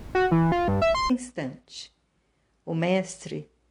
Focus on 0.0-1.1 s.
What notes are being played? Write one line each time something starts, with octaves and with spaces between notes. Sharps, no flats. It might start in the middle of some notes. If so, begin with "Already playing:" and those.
F#4
E3
F4
G2
E5
C6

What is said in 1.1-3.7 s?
instante. O Mestre